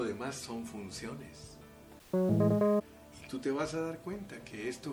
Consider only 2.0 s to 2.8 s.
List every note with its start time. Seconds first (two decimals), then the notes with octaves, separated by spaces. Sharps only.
2.13 F#3
2.29 A2 E3 G#3
2.40 G#3
2.50 G#3
2.61 G#3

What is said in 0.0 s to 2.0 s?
demás son funciones.